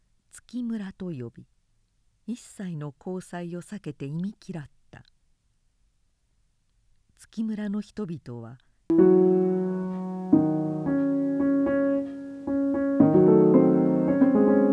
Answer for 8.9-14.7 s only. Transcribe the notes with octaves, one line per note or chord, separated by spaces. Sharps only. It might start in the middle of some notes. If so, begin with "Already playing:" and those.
Already playing: E3 E4
F#3 F#4
D#3 D#4
C#4
C#4
C#4
C#4
C#4
D#3 D#4
F#3 F#4
A3 A4
C4 C5
C#4 C#5
C4 C5
G#3 G#4
C#4